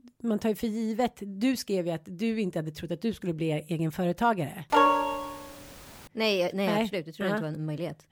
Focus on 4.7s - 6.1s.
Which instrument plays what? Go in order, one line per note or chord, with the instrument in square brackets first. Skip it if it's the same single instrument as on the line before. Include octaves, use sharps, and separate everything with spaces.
[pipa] D4 A#4 C#5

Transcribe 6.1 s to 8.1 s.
Nej, nej, Nej. absolut. Jag tror Ja. inte det var en möjlighet.